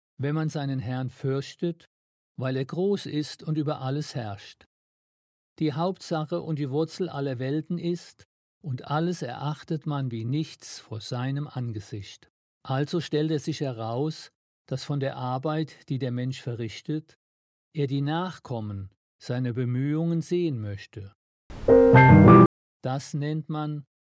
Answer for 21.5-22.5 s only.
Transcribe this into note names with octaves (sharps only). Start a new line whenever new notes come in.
C4 A#4 C5
C3 A5 G6 C7
G2 D#3
B2 E3 F3 G3 G4 D6